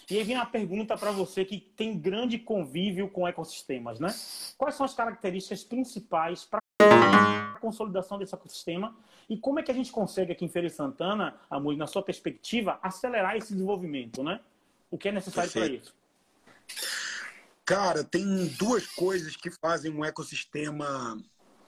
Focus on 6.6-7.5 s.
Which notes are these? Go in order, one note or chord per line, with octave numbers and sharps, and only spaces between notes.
G#3
A#2
G2
G#2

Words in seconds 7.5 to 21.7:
a consolidação desse ecossistema e como é que a gente consegue aqui em Feira de Santana, Amor, na sua perspectiva, acelerar esse desenvolvimento, né? O que é necessário para isso? Cara, tem duas coisas que fazem um ecossistema